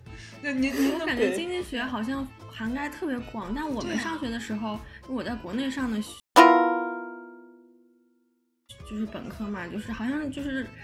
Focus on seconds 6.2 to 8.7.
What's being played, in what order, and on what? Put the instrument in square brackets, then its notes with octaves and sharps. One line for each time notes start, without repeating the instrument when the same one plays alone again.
[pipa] B3 E4 F4 A#4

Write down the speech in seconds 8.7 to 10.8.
就是本科嘛，就是好像就是